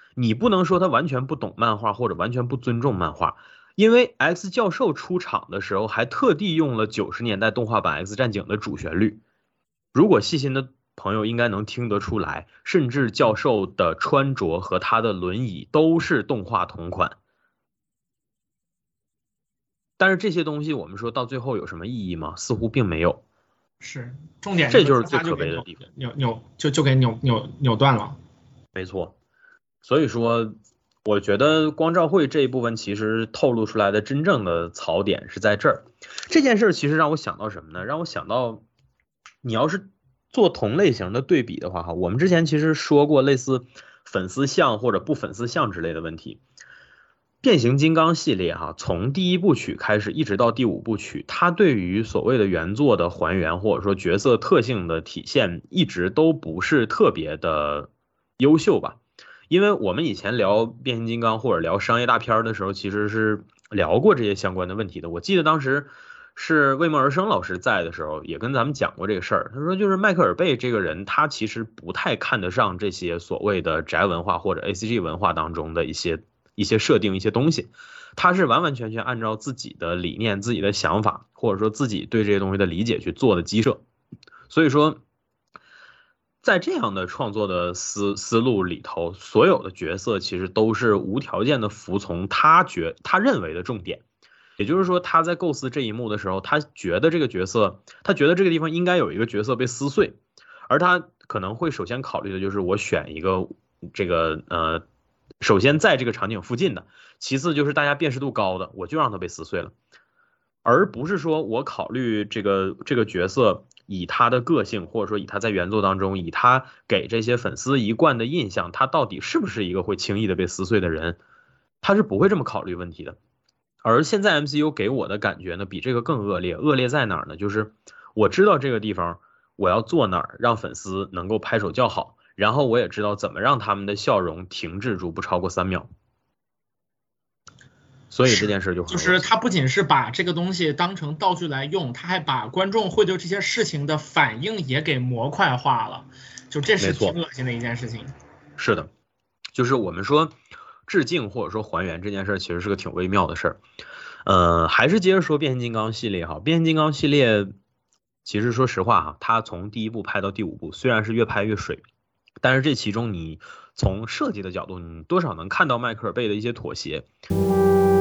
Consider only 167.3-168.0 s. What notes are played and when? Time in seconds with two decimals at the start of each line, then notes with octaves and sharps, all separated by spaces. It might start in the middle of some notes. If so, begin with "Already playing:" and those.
Already playing: F#2 E3 G3
167.49 G4